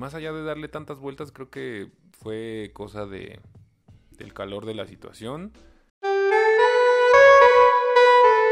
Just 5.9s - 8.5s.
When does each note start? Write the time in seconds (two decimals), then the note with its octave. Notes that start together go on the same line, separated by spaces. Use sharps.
6.03 G4
6.31 A4
6.58 B4
7.14 C#5
7.41 B4
7.96 B4
8.23 A4